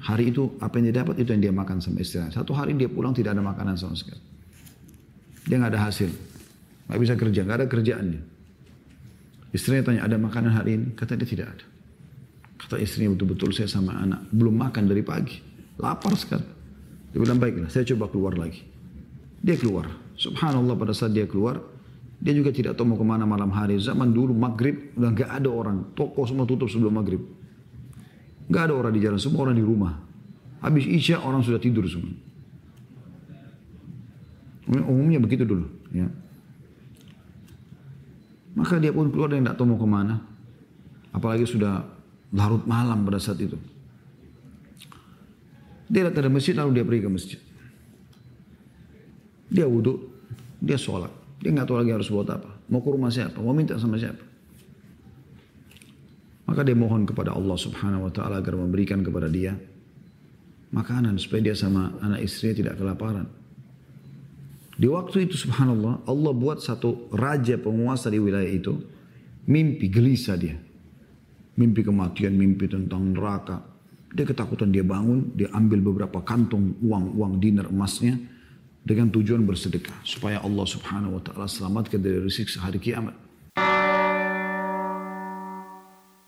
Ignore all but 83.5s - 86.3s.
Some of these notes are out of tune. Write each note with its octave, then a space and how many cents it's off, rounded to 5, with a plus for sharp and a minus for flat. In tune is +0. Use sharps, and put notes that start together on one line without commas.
F#3 +40 D4 +0